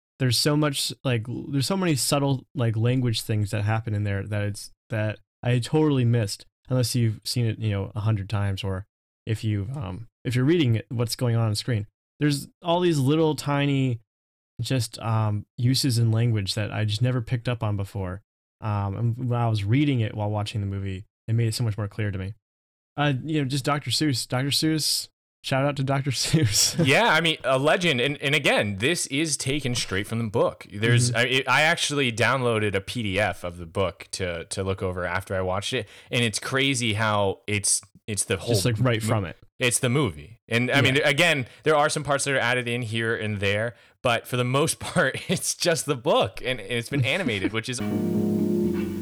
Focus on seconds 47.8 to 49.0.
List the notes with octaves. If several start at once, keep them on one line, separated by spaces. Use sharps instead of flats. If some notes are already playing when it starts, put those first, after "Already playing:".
Already playing: G#2
F3 A#3 D4 F4
G#2
F3 A#3 D4 F4
F#1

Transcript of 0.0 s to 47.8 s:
there's so much like there's so many subtle like language things that happen in there that it's that I totally missed unless you've seen it you know a hundred times or if you um if you're reading what's going on on screen there's all these little tiny just um, uses in language that I just never picked up on before. Um, and when I was reading it while watching the movie, it made it so much more clear to me. Uh, you know, just Dr. Seuss. Dr. Seuss. Shout out to Dr. Seuss. yeah, I mean, a legend. And, and again, this is taken straight from the book. There's, Mm-hmm. I, I actually downloaded a PDF of the book to to look over after I watched it, and it's crazy how it's it's the whole just like right from it. it's the movie. And I mean, again, there are some parts that are added in here and there, but for the most part, it's just the book and it's been animated, which is